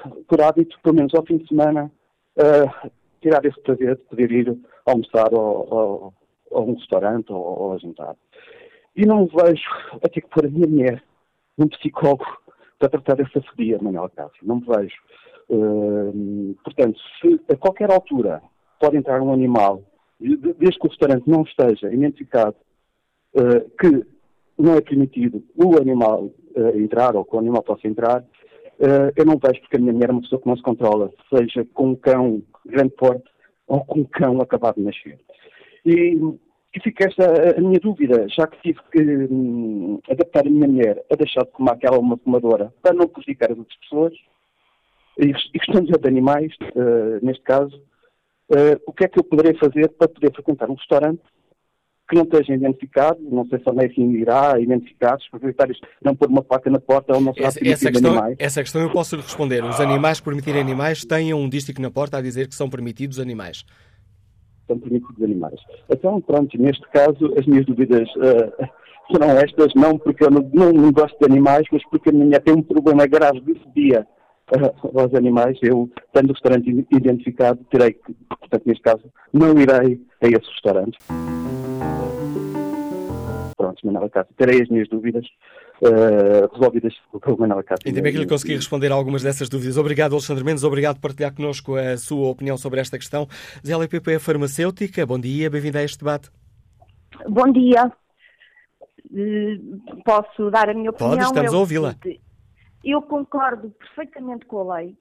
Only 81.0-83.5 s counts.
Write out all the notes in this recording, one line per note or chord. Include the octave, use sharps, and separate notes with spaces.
E2
E2
C3
C3
D#2
B3
D3
G3
D4
D4
F#3
E1
F1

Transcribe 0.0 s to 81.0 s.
por hábito, pelo menos ao fim de semana, uh, tirar esse prazer de poder ir almoçar ao, a um restaurante ou, ou a jantar. E não vejo a ter que pôr a minha mulher num psicólogo para tratar dessa fobia, Manuel Cássio. Não me vejo. Uh, portanto, se a qualquer altura pode entrar um animal, desde que o restaurante não esteja identificado uh, que não é permitido o animal uh, entrar ou que o animal possa entrar, eu não vejo porque a minha mulher é uma pessoa que não se controla, seja com um cão grande porte ou com um cão acabado de nascer. E e fica esta a minha dúvida, já que tive que hum, adaptar a minha mulher a deixar de fumar aquela uma fumadora para não prejudicar as outras pessoas, e, e questão de animais, uh, neste caso, uh, o que é que eu poderei fazer para poder frequentar um restaurante que não esteja identificado, não sei se a assim irá identificar, os proprietários não pôr uma placa na porta ou não será essa, essa questão, animais. Essa questão eu posso lhe responder. Os animais que permitirem animais tenham um dístico na porta a dizer que são permitidos animais são permitidos animais. Então, pronto, neste caso, as minhas dúvidas uh, serão estas, não porque eu não, não, gosto de animais, mas porque a minha tem um problema grave de fobia uh, aos animais. Eu, tendo o restaurante identificado, terei que, portanto, neste caso, não irei a esse restaurante,